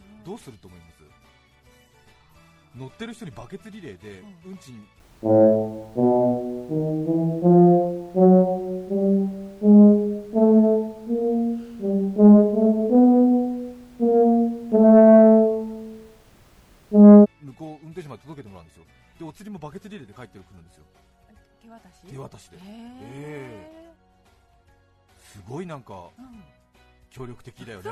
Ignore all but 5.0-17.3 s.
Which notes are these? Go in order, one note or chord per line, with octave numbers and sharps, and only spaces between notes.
A2
B2
D#3
E3
F3
F#3
G3
G#3
A3
A#3
G3
G#3
A3
B3
A#3
A3
G#3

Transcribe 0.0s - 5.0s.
どうすると思います？乗ってる人にバケツリレーでうん運賃